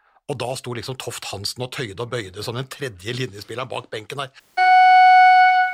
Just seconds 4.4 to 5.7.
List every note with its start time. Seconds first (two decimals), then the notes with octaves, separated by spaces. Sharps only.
4.58 F#5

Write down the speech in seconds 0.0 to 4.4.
Og da sto liksom Toft Hansen og tøyde og bøyde som den tredje linjespilleren bak benken her.